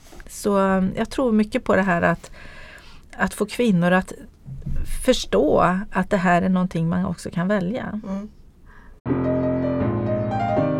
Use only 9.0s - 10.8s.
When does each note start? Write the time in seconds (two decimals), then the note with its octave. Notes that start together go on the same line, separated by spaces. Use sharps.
9.06 F1 F2 C3
9.24 D#5
9.43 D#5
9.62 D5
9.80 A#1 G#2 F3
10.06 D#5
10.31 G5
10.39 F5
10.48 D#5
10.56 C3 D#3 D5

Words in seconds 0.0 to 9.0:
Så eh, jag tror mycket på det här att, att få kvinnor att förstå att det här är någonting man också kan välja. Mm.